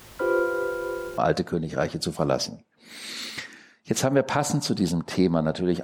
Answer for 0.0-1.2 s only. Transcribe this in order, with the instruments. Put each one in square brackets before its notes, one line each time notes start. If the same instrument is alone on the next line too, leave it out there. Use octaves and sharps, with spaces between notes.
[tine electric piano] F4 G4 B4 C5 B5 F6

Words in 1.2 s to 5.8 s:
alte Königreiche zu verlassen. Jetzt haben wir passend zu diesem Thema natürlich